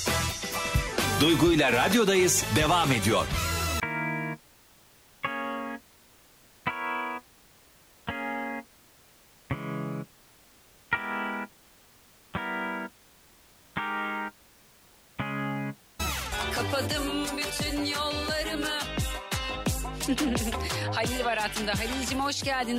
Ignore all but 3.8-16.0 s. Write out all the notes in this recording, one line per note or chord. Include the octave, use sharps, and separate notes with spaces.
D#3 A#3 E4 A#4
A#3 C#4 G#4 C#5
B3 E4 A#4 C#5
A#3 C#4 G#4
C#3 E3 G#3
G#3 B3 E4 G4 A#4
G3 B3 E4 A#4
G#3 D#4 G4 A#4
C#3 G#3 C#4 G#4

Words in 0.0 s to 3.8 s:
Duygu ile radyodayız devam ediyor.